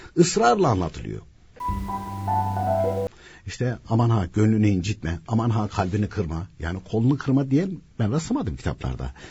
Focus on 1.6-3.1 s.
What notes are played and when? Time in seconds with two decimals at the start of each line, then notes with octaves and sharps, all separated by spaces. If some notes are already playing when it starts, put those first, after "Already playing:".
Already playing: B5
1.68 G2
1.88 G5 B5
2.27 F#5 A5
2.57 F#5
2.67 E5 G5
2.84 B4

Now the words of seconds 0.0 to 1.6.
Israrla anlatılıyor.